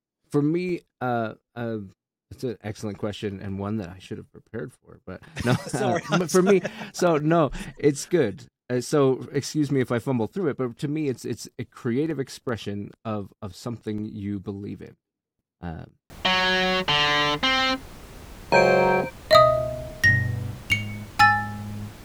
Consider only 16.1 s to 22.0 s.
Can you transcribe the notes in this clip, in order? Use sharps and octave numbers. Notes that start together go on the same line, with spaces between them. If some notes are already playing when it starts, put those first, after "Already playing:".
F#3
D3
C4
C#2 F#3 C5 G5 G#5 A#5 G6 D7
C#2 B2 D#5 E5 D#6
G2 B2 A#6
G#2 C#7 F7
G#2 G#5 E6 A6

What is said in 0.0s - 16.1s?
For me, uh, uh, it's an excellent question and one that I should have prepared for, but no. Sorry, uh, but for me, so no, it's good. Uh, so excuse me if I fumble through it, but to me, it's it's a creative expression of of something you believe in, uh,